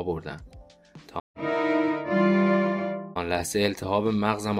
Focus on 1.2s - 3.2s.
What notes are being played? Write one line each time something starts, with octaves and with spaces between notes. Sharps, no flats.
D3 D#4 E4 A#4
E3 G3 F4 D5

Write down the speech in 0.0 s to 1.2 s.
بردند تا